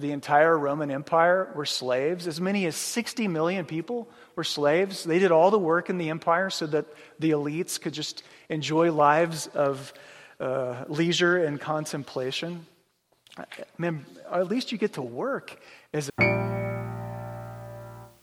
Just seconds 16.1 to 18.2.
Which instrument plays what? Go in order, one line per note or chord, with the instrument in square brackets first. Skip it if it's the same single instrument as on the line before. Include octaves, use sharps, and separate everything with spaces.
[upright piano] A#1 G3 C#7 D7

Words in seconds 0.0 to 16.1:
the entire Roman Empire were slaves. As many as 60 million people were slaves. They did all the work in the empire so that the elites could just enjoy lives of uh, leisure and contemplation. Man, at least you get to work as